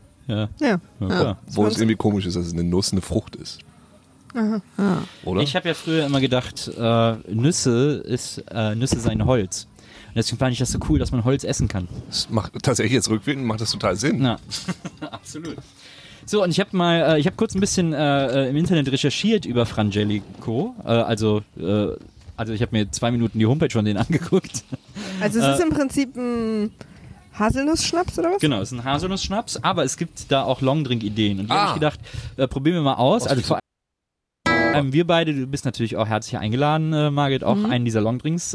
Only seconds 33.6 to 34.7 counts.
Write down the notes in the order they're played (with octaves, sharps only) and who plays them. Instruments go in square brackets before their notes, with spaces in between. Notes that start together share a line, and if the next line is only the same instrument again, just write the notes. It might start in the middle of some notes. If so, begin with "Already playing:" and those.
[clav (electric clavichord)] E2 A#2 [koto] E4